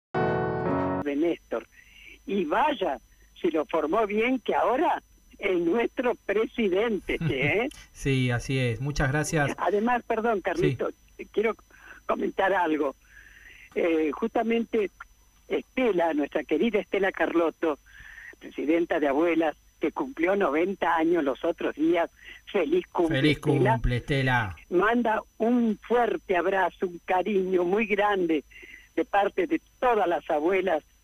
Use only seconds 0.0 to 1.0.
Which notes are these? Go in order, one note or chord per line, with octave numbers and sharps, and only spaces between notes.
F#1 E2 B2 A3 F#4
F#1 F#2 F#3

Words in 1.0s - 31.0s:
de Néstor. Y vaya, si lo formó bien, que ahora es nuestro presidente. ¿eh? Sí, así es. Muchas gracias. Además, perdón, Carlito, quiero comentar algo. Eh, justamente Estela, nuestra querida Estela Carlotto, presidenta de Abuelas, que cumplió 90 años los otros días, feliz cumple. Feliz Estela. cumple, Estela. Manda un fuerte abrazo, un cariño muy grande de parte de todas las abuelas,